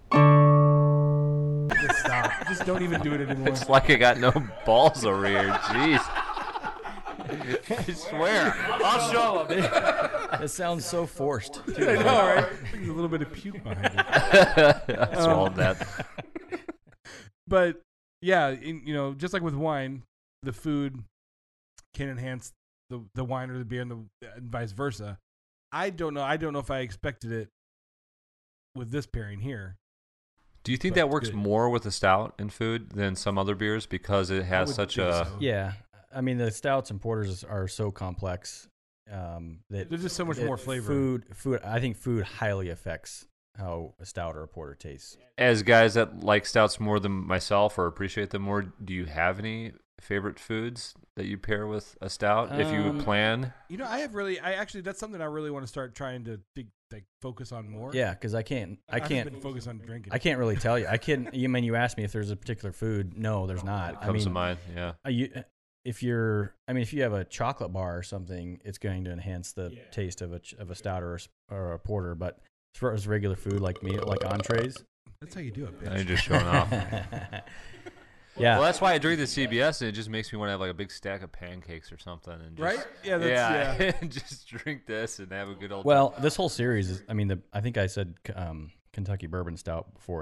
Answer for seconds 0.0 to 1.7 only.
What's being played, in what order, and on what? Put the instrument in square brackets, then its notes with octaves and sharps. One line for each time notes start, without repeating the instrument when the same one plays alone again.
[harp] D3 D4 C#6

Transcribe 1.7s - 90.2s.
Just stop. Just don't even do it anymore. It's like I got no balls over here. Jeez. I swear. I'll show them. it sounds so forced. I Too. know, right? There's a little bit of puke behind it. I swallowed um, that. But yeah, in, you know, just like with wine, the food can enhance the the wine or the beer, and, the, and vice versa. I don't know. I don't know if I expected it with this pairing here. Do you think But that works good. more with a stout in food than some other beers because it has such a so. Yeah, I mean the stouts and porters are so complex um, that There's just so much more flavor. Food, food. I think food highly affects how a stout or a porter tastes. as guys that like stouts more than myself or appreciate them more, do you have any favorite foods that you pair with a stout if you Um, plan? You know, I have really, I actually, that's something I really want to start trying to think, like focus on more. Yeah, because I can't. I I've can't. been focused on drinking. I can't really tell you. I can't. You mean you asked me if there's a particular food? No, there's not. It I comes to mind, yeah. uh, you, if you're, I mean, if you have a chocolate bar or something, it's going to enhance the taste of a of a stout or a, s- or a porter. But as far as regular food like meat, like entrees, That's how you do it, Now bitch. you're just showing off. yeah. Well, that's why I drink the CBS, and it just makes me want to have like a big stack of pancakes or something, and just, Right? Yeah, that's- yeah, and just drink this and have a good old. Well, this whole series is. I mean, the I think I said um, Kentucky Bourbon Stout before.